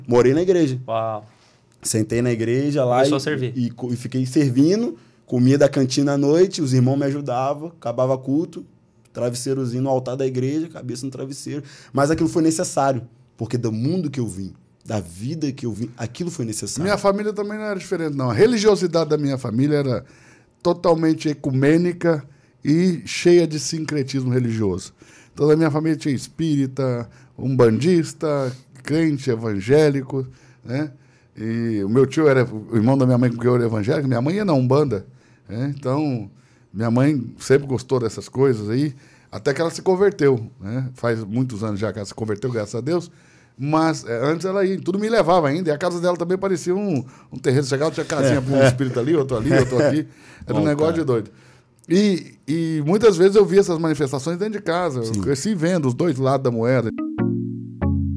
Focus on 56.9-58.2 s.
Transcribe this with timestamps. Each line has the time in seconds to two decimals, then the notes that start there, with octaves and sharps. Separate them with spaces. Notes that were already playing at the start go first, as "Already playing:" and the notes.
Already playing: A#3 C#4
56.98 D#4
57.18 A#2 F#3 A#3 C#4 F4
57.82 F2 C#3 G#3 C#4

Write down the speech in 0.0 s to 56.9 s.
Morei na igreja. Uau. Sentei na igreja lá Começou e, a servir. E, e fiquei servindo. Comia da cantina à noite, os irmãos me ajudavam, acabava culto, travesseirozinho no altar da igreja, cabeça no travesseiro. Mas aquilo foi necessário, porque do mundo que eu vim, da vida que eu vim, aquilo foi necessário. Minha família também não era diferente, não. A religiosidade da minha família era totalmente ecumênica e cheia de sincretismo religioso. Então, a minha família tinha espírita, umbandista, crente evangélico, né? E o meu tio era o irmão da minha mãe, que eu era evangélico, minha mãe ia na Umbanda. né? Então, minha mãe sempre gostou dessas coisas aí, até que ela se converteu, né? Faz muitos anos já que ela se converteu, graças a Deus. Mas é, antes ela ia, tudo me levava ainda. E a casa dela também parecia um, um terreiro. Chegava, tinha casinha para um espírito ali, outro ali, outro aqui. Era um Bom, negócio cara. de doido. E, e muitas vezes eu vi essas manifestações dentro de casa. Eu cresci vendo os dois lados da moeda.